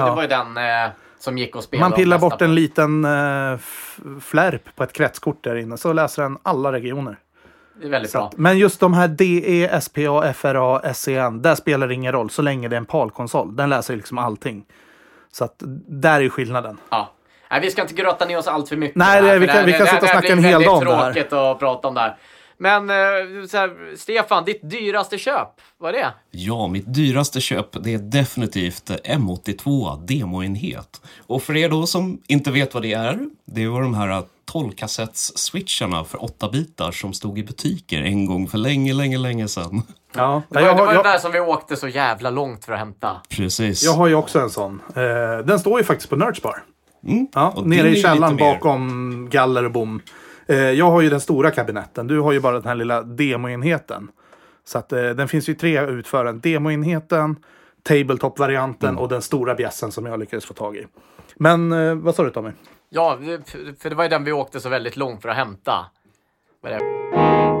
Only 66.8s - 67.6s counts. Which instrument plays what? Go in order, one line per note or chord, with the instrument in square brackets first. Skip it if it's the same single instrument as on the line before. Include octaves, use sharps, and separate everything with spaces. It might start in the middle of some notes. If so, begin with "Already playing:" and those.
Already playing: [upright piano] G#4 A#4
[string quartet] D#2 D#3 G#3 B3 [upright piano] F4
[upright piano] G#4